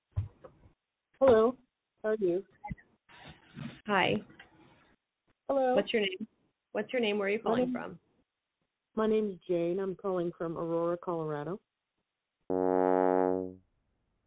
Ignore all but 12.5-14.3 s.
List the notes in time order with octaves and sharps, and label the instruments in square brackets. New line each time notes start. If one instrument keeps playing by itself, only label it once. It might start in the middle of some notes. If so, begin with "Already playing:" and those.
Already playing: [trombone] F#2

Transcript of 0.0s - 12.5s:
Hello. How are you? Hi. Hello. What's your name? What's your name? Where are you calling from? My name is Jane. I'm calling from Aurora, Colorado.